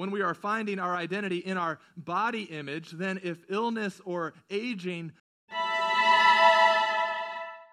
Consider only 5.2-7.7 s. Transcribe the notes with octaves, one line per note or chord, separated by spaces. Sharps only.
E5 A5 B5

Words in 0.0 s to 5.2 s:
when we are finding our identity in our body image, then if illness or aging